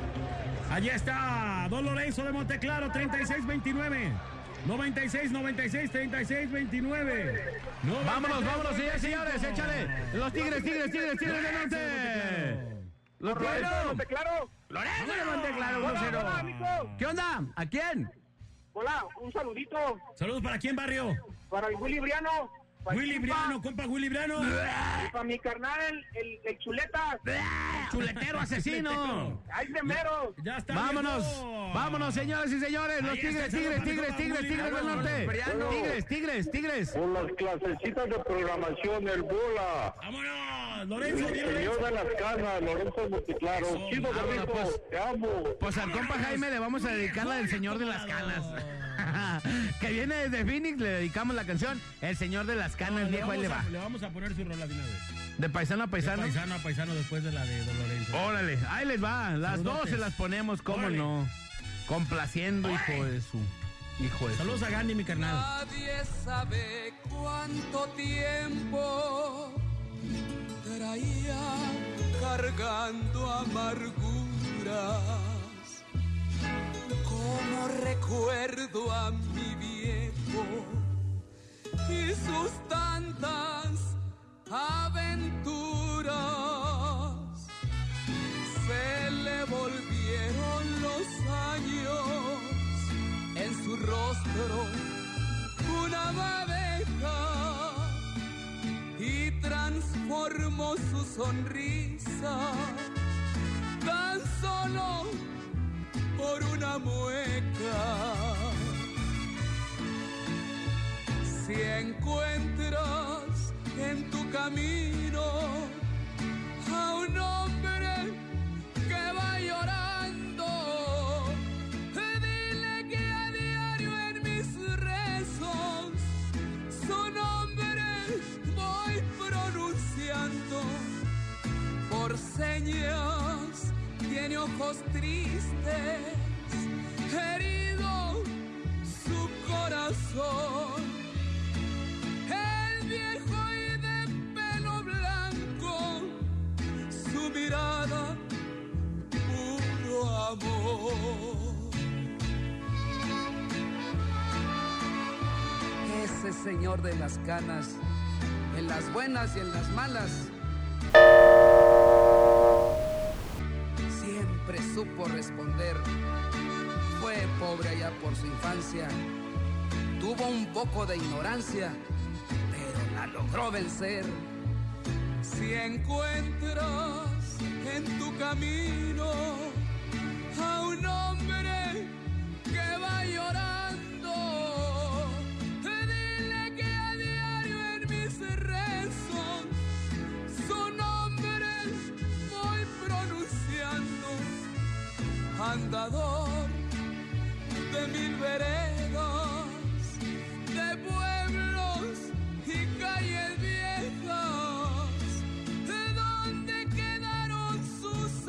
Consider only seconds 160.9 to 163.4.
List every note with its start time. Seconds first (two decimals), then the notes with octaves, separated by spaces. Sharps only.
160.95 A#2 D#5 A6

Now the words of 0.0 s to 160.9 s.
Allí está Don Lorenzo de Monteclaro, 3629. 96, 96, 36, 29. Vámonos, vámonos, señores, señores, échale. Los tigres, tigres, tigres, tigres del norte. Los. Lorenzo de Monteclaro, 1-0. hola, amigo. ¿Qué onda? ¿A quién? Hola, un saludito Saludos para quién, barrio. para el Willy Briano. Para Willy el Briano, compa Willy Briano. y para mi carnal, el, el Chuleta. Chuletero asesino. ¡Ay, de mero! Ya está. Vámonos, viejo. vámonos, señores y señores. Los tigres, el tigres, tigres, tigres, tigres del norte. Tigres, tigres, tigres. Por las clasecitas de programación, el bola. Vámonos, Lorenzo, Lorenzo. Señor de las canas, Lorenzo Monticlaro. Eso, Chido, pues. te amo. Pues al compa Jaime le vamos a dedicar la del señor de las canas. que viene desde Phoenix, le dedicamos la canción El señor de las canas, viejo, ahí le va. vamos, a, le vamos a poner su rola de una vez. De paisano a De paisano. paisano a paisano después de la de Don Lorenzo. Órale, ahí les va. Las dos se las ponemos, cómo Órale. no. Complaciendo, hijo de su. Hijo de su. Saludos a Gandhi, mi carnal. Nadie sabe cuánto tiempo traía cargando amarguras. Como recuerdo a mi viejo y sus tantas aventuras. Se le volvieron los años en su rostro una abeja y transformó su sonrisa tan solo por una mueca. Si encuentras en tu camino tristes, herido su corazón. El viejo y de pelo blanco, su mirada, puro amor. Ese señor de las canas, en las buenas y en las malas,